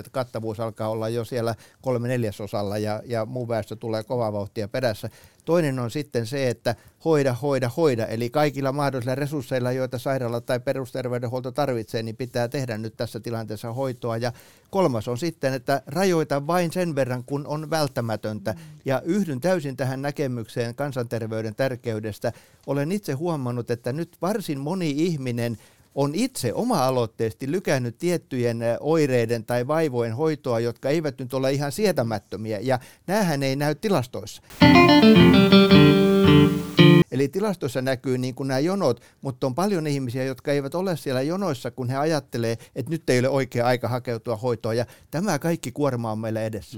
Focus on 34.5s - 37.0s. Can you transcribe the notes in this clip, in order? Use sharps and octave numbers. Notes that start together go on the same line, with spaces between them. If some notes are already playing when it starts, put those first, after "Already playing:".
F2 C3 D4
F4
D4
A3
F2 C3 F3
G3
G3
F2 D3 G3
F2 D3
D3 F3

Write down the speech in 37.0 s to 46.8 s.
Eli tilastoissa näkyy niin kuin nämä jonot, mutta on paljon ihmisiä, jotka eivät ole siellä jonoissa, kun he ajattelee, että nyt ei ole oikea aika hakeutua hoitoon. Ja tämä kaikki kuorma on meillä edessä.